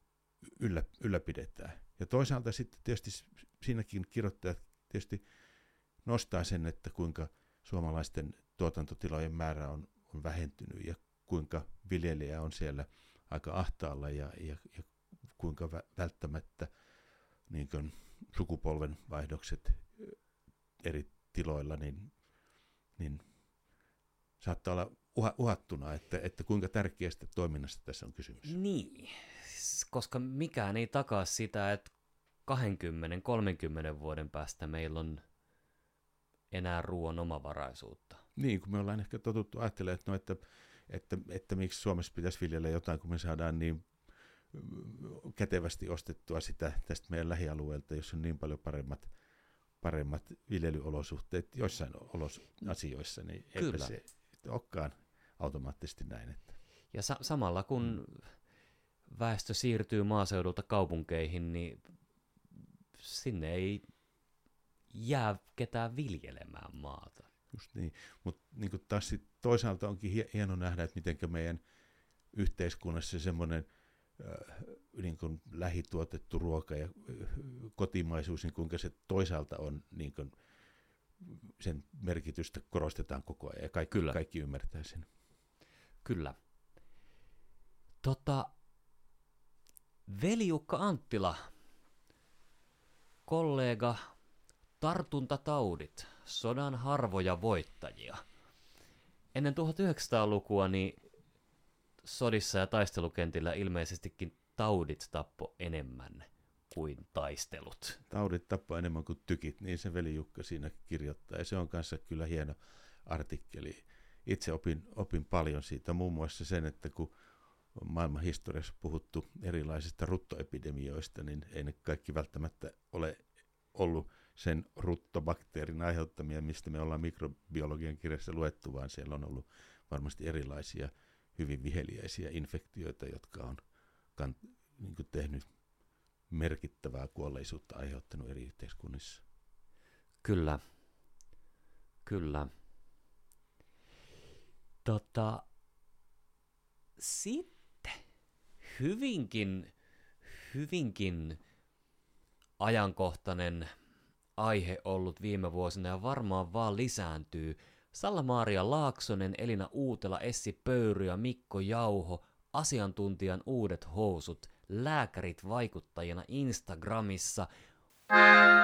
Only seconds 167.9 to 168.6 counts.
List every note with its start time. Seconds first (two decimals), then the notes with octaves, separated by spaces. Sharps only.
168.11 G#3 F4 C5 D#5 G#5
168.34 F5